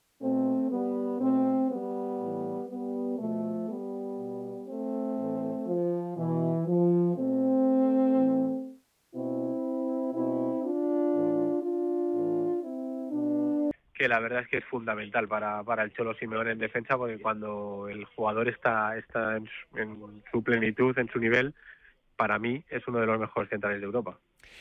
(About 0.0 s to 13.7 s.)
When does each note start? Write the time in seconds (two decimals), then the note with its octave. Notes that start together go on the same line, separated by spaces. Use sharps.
0.20 B2 A3 C4
0.70 G3 B3
1.20 B2 A3 C4
1.69 G3 B3
2.19 A2 E3
2.68 G3 B3
3.18 B2 F3 A3
3.68 G3 B3
4.18 B2
4.67 A3 C4
5.17 A2 E3
5.66 F3
6.16 B2 E3
6.66 F3
7.15 B2 A3 C4
8.14 A2 E3
9.13 B2 C4 E4
10.12 B2 C4 E4
10.62 D4 F4
11.12 A2 E3
11.61 D4 F4
12.11 A2 E3
12.61 C4 E4
13.11 B2 B3 D4